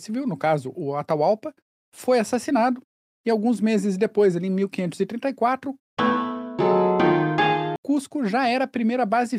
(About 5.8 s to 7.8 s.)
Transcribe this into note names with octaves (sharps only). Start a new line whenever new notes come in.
A3 B3 E4
F#3 G#3 A4
D#3 D#4 F4 G5
G#4 D#5 F5 A5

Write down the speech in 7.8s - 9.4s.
Cusco já era a primeira base